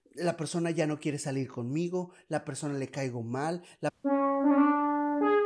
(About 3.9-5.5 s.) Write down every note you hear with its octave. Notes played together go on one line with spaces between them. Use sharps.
C#4
D4
C#4
D4
G#4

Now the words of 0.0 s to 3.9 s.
la persona ya no quiere salir conmigo, la persona le caigo mal,